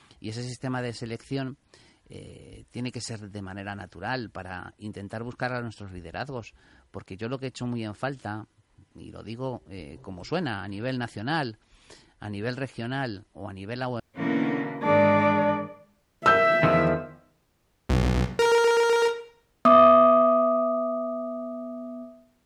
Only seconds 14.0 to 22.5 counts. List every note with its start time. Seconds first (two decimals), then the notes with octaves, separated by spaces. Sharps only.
14.16 B2 D3 E3 A#3 C#4
14.83 G#2 D#3 E3 G#3 D4 D5
16.26 E5 E6 G6
16.63 E2 D#3 F3
17.89 B1
18.39 A#4
19.65 B3 E5 D6 D#6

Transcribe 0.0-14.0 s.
y ese sistema de selección eh, tiene que ser de manera natural para intentar buscar a nuestros liderazgos, porque yo lo que he hecho muy en falta, y lo digo como suena, a nivel nacional, a nivel regional o a nivel